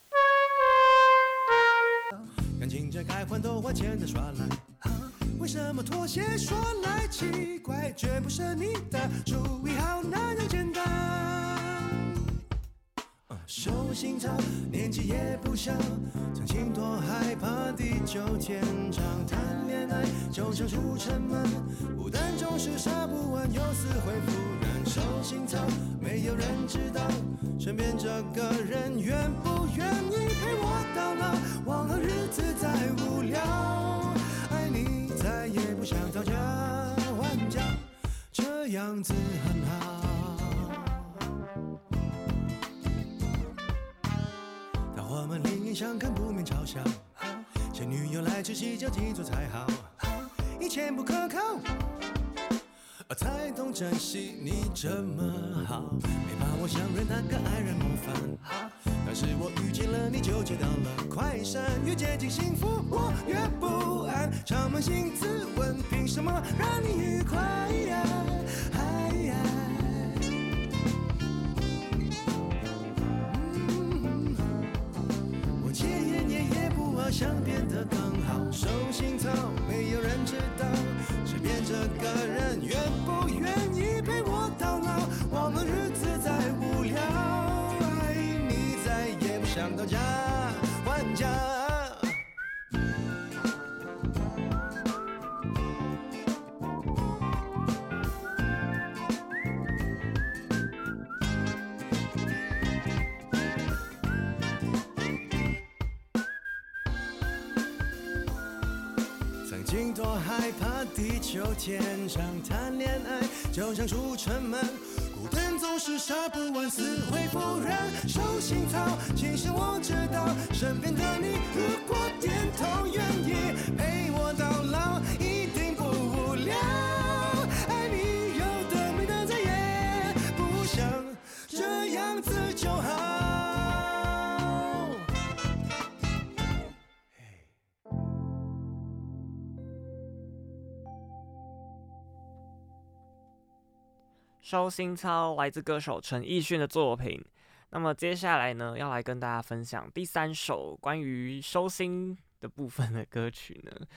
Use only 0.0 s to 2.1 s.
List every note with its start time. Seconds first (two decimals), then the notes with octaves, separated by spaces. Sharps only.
0.15 C#5
0.59 C5
1.49 A#4